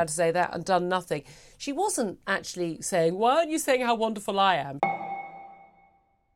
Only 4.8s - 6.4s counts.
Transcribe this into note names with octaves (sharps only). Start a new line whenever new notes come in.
G5